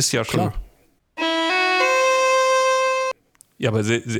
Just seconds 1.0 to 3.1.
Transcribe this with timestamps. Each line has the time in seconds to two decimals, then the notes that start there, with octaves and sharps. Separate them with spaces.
1.19 E4
1.50 F#4
1.80 C5